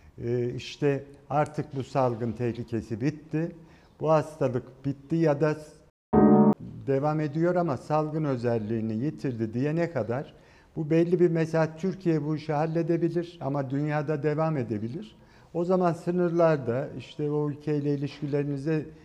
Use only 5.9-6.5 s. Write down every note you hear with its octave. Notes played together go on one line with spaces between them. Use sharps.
D2 D3 G#3 D#4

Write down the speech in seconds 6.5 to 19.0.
devam ediyor ama salgın özelliğini yitirdi diyene kadar bu belli bir mesela Türkiye bu işi halledebilir ama dünyada devam edebilir. O zaman sınırlarda işte o ülkeyle ilişkilerinize